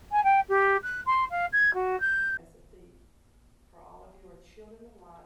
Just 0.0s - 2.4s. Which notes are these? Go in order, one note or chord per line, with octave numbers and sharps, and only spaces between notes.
G#5
G5
G4
F#6
C6
F5
G#6
F#4
G6